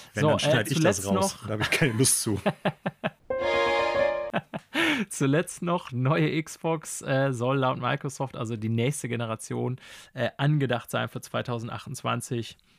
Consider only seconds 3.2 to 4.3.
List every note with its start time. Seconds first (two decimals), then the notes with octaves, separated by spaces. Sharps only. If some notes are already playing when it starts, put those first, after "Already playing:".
3.30 C5
3.41 F4 A#4 C#5 D#5 G#5
3.54 C#5
3.66 C#5
3.79 D5
3.95 C#5
3.99 D5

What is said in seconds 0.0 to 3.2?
wenn, so, dann schneide äh, ich das raus. Noch, da habe ich keine Lust zu.